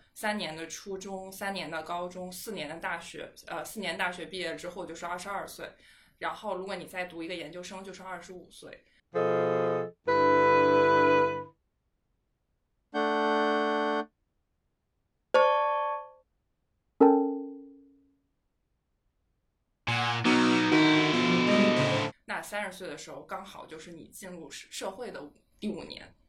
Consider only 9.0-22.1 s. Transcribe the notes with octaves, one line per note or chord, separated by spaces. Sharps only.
B2 F3 G#4 A4 D#5
G2 D3 E4 B4
A3 D4 F#5 G6
C5 D5 A5 C#6
C#4 A4 A#4 G5 A5
A#2 F#5 G#5
B2 F#3 B3 D#4 D6 E6 F6
D3 D#3 E4 F#4
B2 F3
G3 G#3 D#5
A2 C#3 C5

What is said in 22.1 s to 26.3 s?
那三十岁的时候，刚好就是你进入社会的第五年。